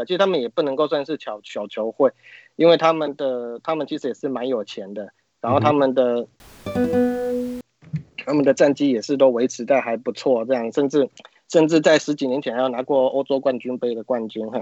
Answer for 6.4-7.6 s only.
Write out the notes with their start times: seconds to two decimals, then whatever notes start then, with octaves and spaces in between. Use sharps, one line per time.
6.66 D5
6.75 B3
6.84 E4
6.93 B3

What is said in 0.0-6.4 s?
其实他们也不能够算是小小球会，因为他们的他们其实也是蛮有钱的，然后他们的、